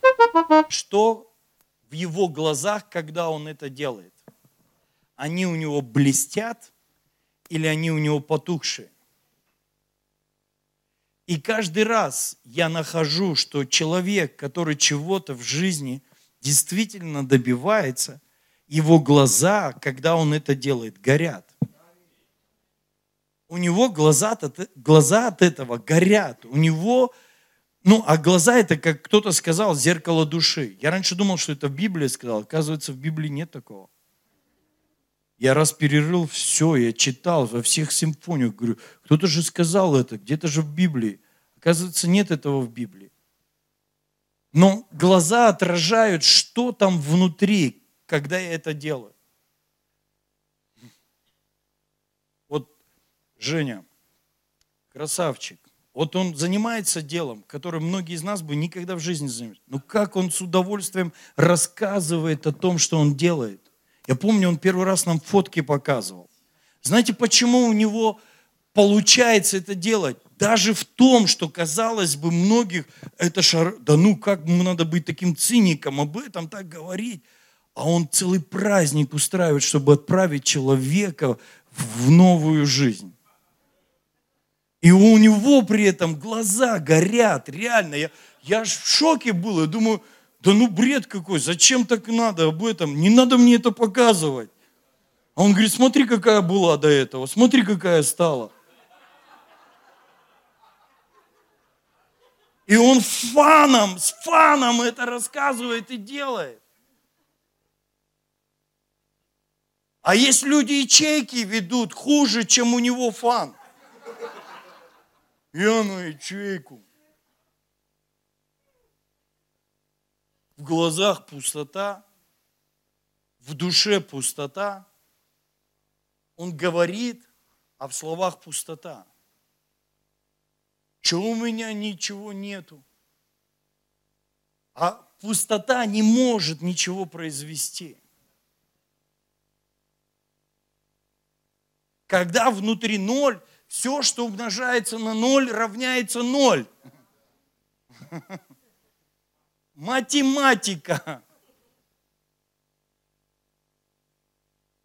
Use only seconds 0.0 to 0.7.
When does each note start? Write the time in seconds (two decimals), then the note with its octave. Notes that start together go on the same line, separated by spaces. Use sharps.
0.04 C5
0.20 A#4
0.35 E4
0.50 D#4